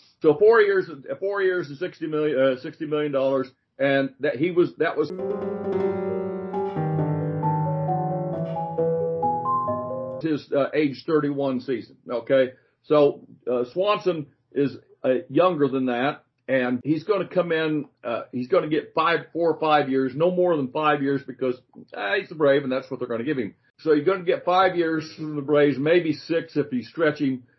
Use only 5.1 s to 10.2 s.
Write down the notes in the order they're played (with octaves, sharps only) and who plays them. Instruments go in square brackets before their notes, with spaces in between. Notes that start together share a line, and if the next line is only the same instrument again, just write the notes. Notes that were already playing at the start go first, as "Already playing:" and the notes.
Already playing: [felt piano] F#3 [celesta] G#4
[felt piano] G3 [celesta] C5
[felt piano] G#3
[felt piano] G3 [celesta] G#4
[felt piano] G3 [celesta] D5
[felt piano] F#3
G3
[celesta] F4
A#4
F4
[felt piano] G3 [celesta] G#5
[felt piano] D#3 [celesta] B4
[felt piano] D3 [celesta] D#5
[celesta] B4
[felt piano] D#3 [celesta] A5
[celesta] C#5
[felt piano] F3 [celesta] F#5
[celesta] C#5
[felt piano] E3 [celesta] E5
[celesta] G#5
[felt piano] E3 [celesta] B4
[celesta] G#4
[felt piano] B2 [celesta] G#5
[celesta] C6
[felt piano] B2 [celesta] D#5
[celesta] C5